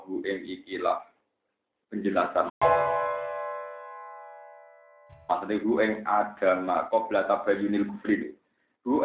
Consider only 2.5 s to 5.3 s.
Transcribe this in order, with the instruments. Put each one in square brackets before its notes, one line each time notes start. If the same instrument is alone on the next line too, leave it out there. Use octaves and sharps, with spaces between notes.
[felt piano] B4 D5 E5 G#5 C6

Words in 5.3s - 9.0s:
maksudnya hu ing agama qabla tabayyunil kufri. Hu